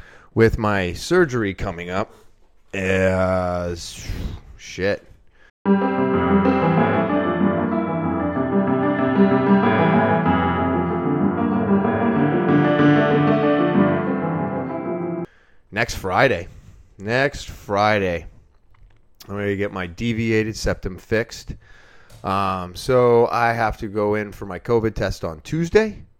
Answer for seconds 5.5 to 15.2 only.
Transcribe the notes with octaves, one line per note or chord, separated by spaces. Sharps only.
G3
C4
C3
F2
G3
C4
E3
A2
A3
D4
F3
G2
A#3
E4
E3
F2
D4
C3
G3
C3
D4
C3
G3
C3
G3
A2
E3
A2
E3
F2
C3
F2
F3
A3
D3
G2
A#3
A2
G3
A2
A#3
D3
F3
D3
D4
D3
A3
D3
A3
D4
F3
G2
A3
C4
E3
C3
C4
E4
F3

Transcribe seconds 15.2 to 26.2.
next Friday. Next Friday, I'm going to get my deviated septum fixed. Um, so I have to go in for my COVID test on Tuesday.